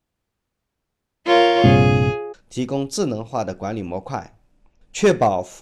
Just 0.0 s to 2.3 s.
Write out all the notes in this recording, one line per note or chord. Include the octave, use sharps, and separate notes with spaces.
F4 A#4 C#5
A#1 G2 C3 G#4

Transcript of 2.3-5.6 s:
提供智能化的管理模块，确保